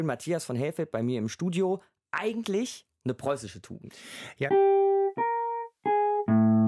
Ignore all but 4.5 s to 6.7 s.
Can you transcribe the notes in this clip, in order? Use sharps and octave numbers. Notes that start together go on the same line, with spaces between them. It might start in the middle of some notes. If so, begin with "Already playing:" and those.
G4
A#4
G#4
A2